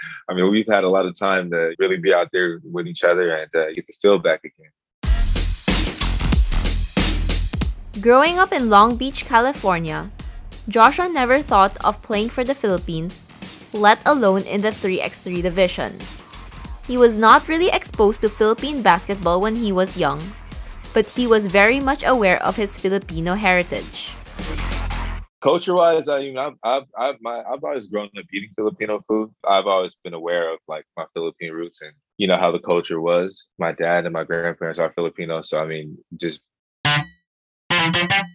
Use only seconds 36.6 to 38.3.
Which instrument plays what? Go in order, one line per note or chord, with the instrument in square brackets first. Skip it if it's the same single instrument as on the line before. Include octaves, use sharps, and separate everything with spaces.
[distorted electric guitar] D3
F3
E3
F3
G3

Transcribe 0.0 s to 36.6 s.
I mean, we've had a lot of time to really be out there with each other and uh, get the feel back again. Growing up in Long Beach, California, Joshua never thought of playing for the Philippines, let alone in the 3x3 division. He was not really exposed to Philippine basketball when he was young, but he was very much aware of his Filipino heritage. Culture wise, I, know, I've, I've, I've, my, I've always grown up eating Filipino food. I've always been aware of like my Philippine roots and, you know, how the culture was. My dad and my grandparents are Filipino. So, I mean, just